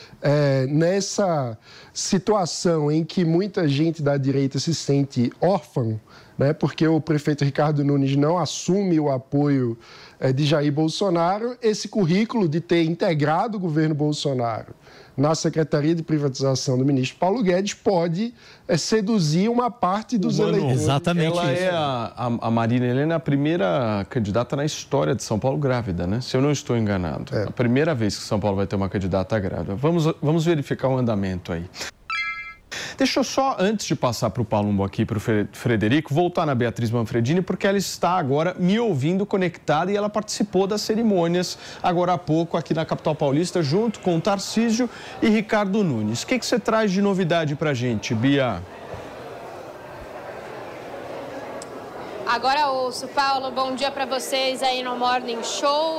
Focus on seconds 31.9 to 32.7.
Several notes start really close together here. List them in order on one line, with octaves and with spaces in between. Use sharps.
E6 D7 G#6 C7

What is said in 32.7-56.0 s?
Deixa eu só, antes de passar para o Palumbo aqui, para o Frederico, voltar na Beatriz Manfredini, porque ela está agora me ouvindo conectada e ela participou das cerimônias agora há pouco aqui na capital paulista, junto com Tarcísio e Ricardo Nunes. O que, que você traz de novidade para a gente, Bia? Agora ouço, Paulo, bom dia para vocês aí no Morning Show.